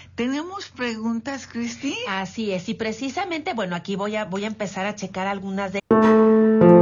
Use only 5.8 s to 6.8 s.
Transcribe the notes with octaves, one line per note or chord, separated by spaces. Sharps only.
A3
F3